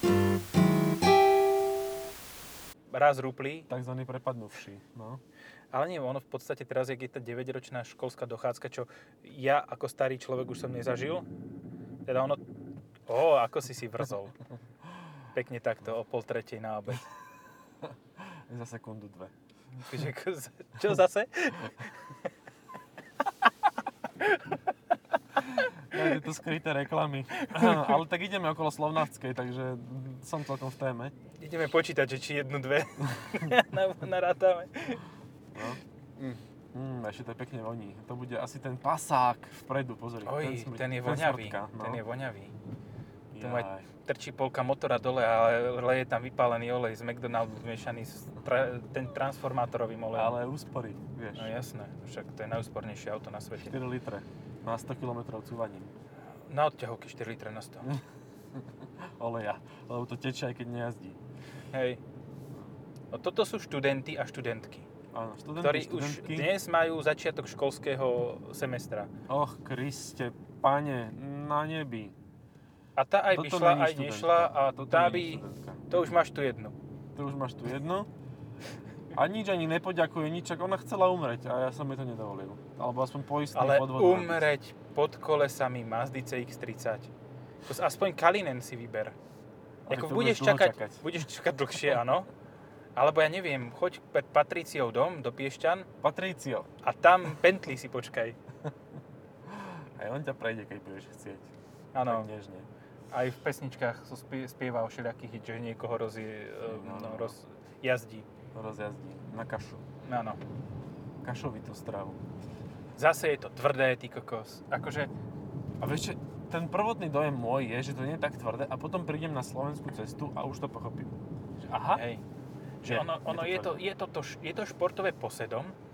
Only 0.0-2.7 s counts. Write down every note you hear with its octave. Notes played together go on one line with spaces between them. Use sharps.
G2 G3 A3 F4
D#3 F#3 G#3 E4
G4 E5 F5 G5 G#5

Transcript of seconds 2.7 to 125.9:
raz rúpli, Takzvaný prepadnuvší, no. Ale nie, ono v podstate teraz, jak je tá 9-ročná školská dochádzka, čo ja ako starý človek už som nezažil, teda ono... Ó, ako si si vrzol. Pekne takto, o pol tretej na obed. Za sekundu dve. Že ko- Čo zase? Ja, tieto skryté reklamy. Ale tak ideme okolo Slovnaftskej, takže som celkom v téme. Ideme počítať, že či jednu, dve na- narátame. No. Mm, ešte to pekne voní. To bude asi ten pasák vpredu, pozri. Oj, smrť- ten je voňavý. smrtka, no. Ten je voňavý. Tu ma trčí polka motora dole, ale leje tam vypálený olej z McDonaldu zmiešaný s tra- ten transformátorovým olejom. Ale úspory, vieš. No jasné, však to je najúspornejšie auto na 4 svete. litre na 100 km cúvaním Na odťahovky 4 litre na 100. oleja, lebo to tečie aj keď nejazdí. Hej. No toto sú študenti a študentky, Áno, študenti, ktorí už študentky. dnes majú začiatok školského semestra. Och, Kriste, pane, na nebi. A tá aj by Toto šla, není aj študentka. nešla a Toto tá by... študentka. To už máš tu jednu. Tu už máš tu jedno. A nič ani nepoďakuje, nič, ona chcela umreť a ja som jej to nedovolil. Alebo aspoň poistný Ale podvod. umreť pod kolesami Mazdy CX-30. To aspoň Kalinen si vyber. Ale Ako to budeš čakať, čakať. budeš čakať dlhšie, áno. Alebo ja neviem, choď pred Patriciou dom do Piešťan Patricio, a tam Bentley si počkaj. aj on ťa prejde, keď budeš chcieť. Áno, aj v pesničkách sa spie, spieva o všelijakých, že niekoho roz, No, no, no. roz, jazdí. Rozjazdí na kašu. Áno. Kašovitú stravu. Zase je to tvrdé, ty kokos. Akože, A vieš čo, ten prvotný dojem môj je, že to nie je tak tvrdé a potom prídem na slovenskú cestu a už to pochopím. Aha, hej. Že Je, ono, je ono to je, to, je, to, je to športové posedom,